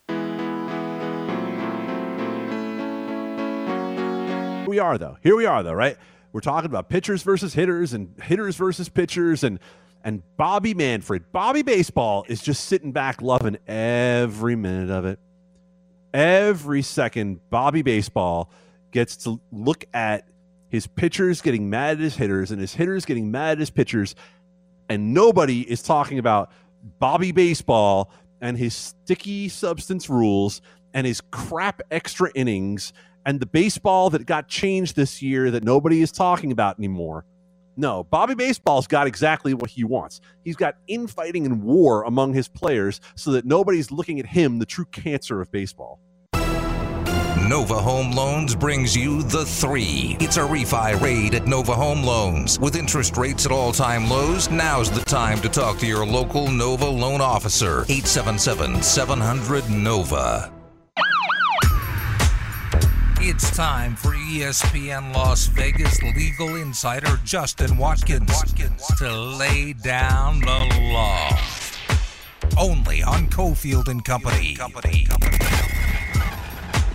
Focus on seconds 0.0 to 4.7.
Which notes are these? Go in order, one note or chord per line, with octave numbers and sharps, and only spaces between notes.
E3 G#3 B3 E4
E3 G#3 B3 E4
E3 G#3 B3 E4
E3 G#3 B3 E4
A#2 F#3 A3 C4 E4
A#2 F#3 A3 C4 E4
A#2 F#3 A3 C4 E4
A#2 F#3 A3 C4 E4
A3 C#4 E4
A3 C#4 E4
A3 C#4 E4
A3 C#4 E4
F#3 A#3 C#4 F#4
F#3 A#3 C#4 F#4
F#3 A#3 C#4 F#4